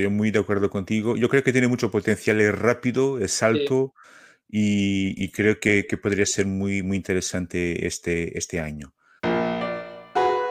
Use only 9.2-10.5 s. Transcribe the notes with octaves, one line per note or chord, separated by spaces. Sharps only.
A#1 F3
D5
F#4 G#4 B4